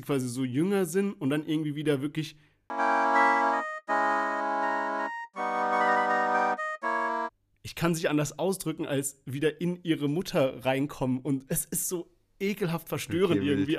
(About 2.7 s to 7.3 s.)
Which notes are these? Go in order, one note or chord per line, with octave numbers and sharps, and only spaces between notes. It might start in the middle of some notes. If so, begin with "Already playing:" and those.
Already playing: A#3 C#4 E4
G5
E5
D#5
G#3 C#4 E4 D#5
A#5
A#5
G3 B3 D#4 C#6
C#6
B5
A#5
B5
A#5
G5
D#5
A#3 E4 C#5